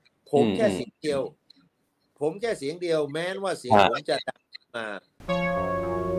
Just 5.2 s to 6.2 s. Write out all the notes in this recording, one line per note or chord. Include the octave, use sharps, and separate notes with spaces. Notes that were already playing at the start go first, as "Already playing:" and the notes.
F3 C#5
F#2
F#2